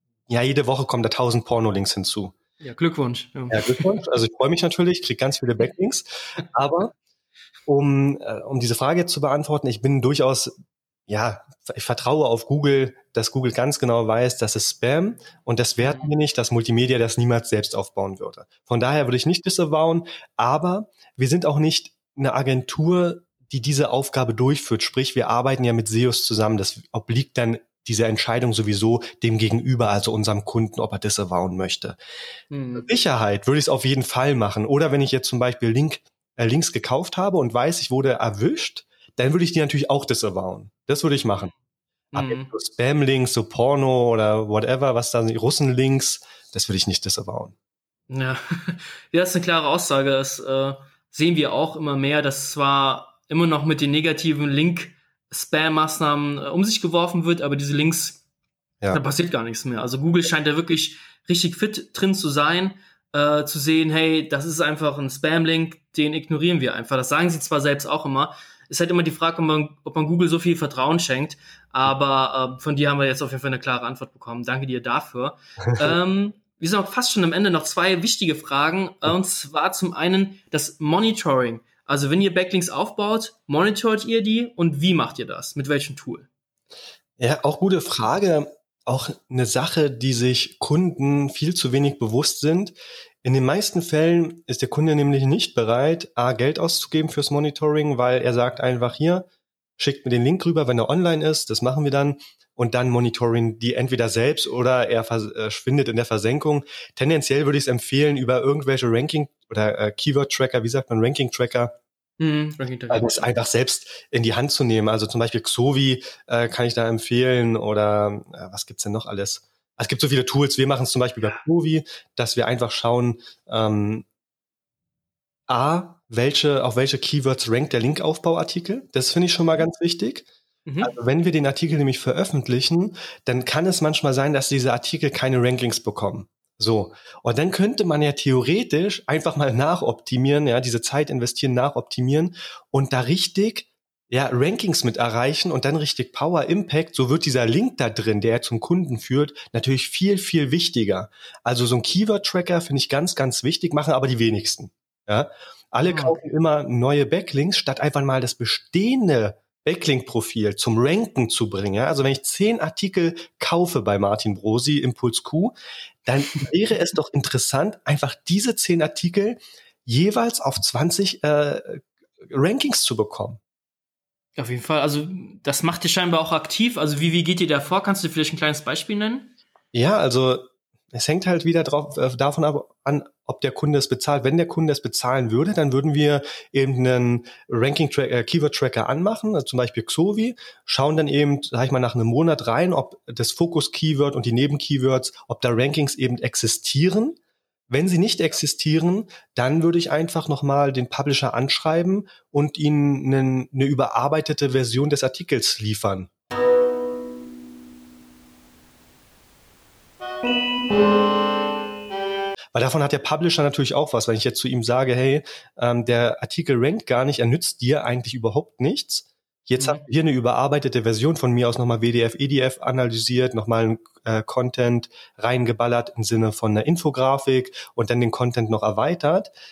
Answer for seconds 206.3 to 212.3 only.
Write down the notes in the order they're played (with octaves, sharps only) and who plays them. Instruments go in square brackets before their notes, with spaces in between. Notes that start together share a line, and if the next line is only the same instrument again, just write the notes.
[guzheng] B3 D#4 E4 F#4
[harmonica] F#4 D#5
[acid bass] B3 [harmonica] B5 [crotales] D#7 E7 F#7
[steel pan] G#3 [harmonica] C4 D4 A4 [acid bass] G#4
[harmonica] G3 G5